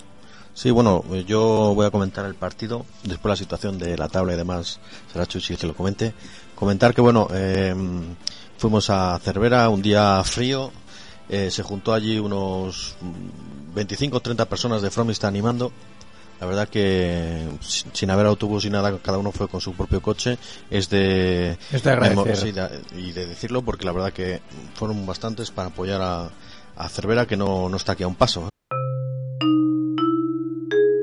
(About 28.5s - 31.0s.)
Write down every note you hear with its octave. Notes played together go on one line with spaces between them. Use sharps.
C3
D#4
E4
G#4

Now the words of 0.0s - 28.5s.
Sí, bueno, yo voy a comentar el partido, después la situación de la tabla y demás, será Chuchi que lo comente. Comentar que, bueno, eh, fuimos a Cervera un día frío, eh, se juntó allí unos mm, 25 o 30 personas de Fromista animando. La verdad que sin haber autobús y nada, cada uno fue con su propio coche. Es de, Es de agradecer. y de decirlo porque la verdad que fueron bastantes para apoyar a, a Cervera que no, no está aquí a un paso.